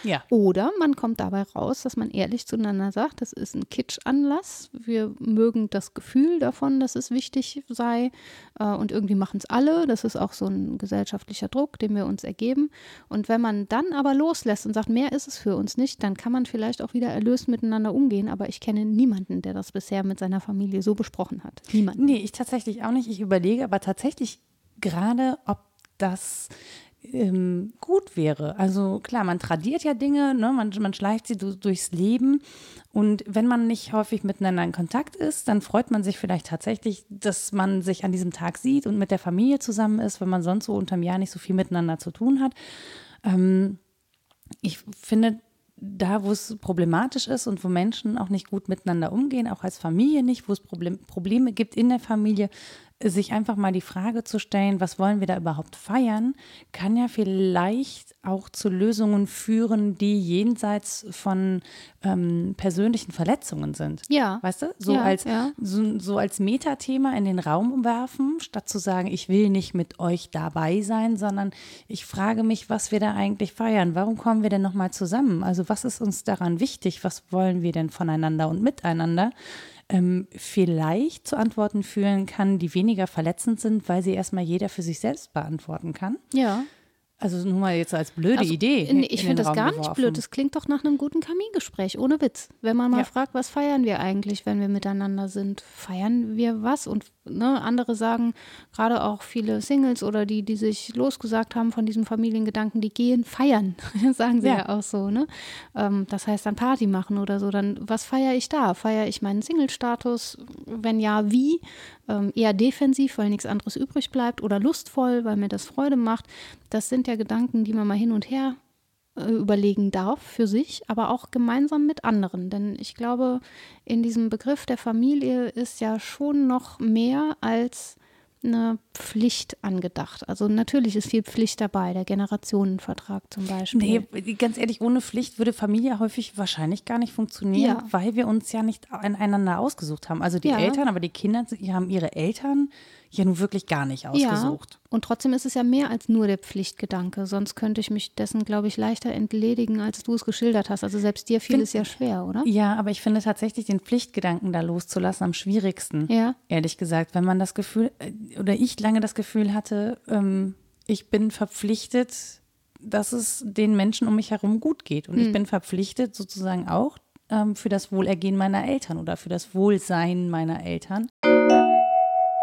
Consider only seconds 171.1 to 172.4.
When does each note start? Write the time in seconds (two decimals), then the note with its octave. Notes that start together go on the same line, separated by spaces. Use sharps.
171.23 A#3 D#4 F#4 C5 D5
171.50 E5 F#5